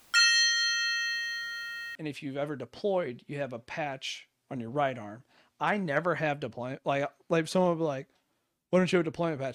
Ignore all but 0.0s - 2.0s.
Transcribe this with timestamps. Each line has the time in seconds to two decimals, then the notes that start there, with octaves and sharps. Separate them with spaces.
0.14 F6 A#6 E7